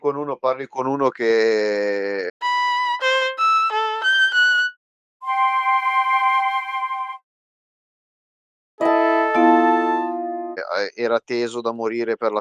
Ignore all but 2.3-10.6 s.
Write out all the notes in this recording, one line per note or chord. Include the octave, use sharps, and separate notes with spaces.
B5
C5
E6
A4
G6
F#6
G5 C6
E4 A4 D#5 A5
B3 E4 F4 A5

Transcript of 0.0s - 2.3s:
con uno, parli con uno che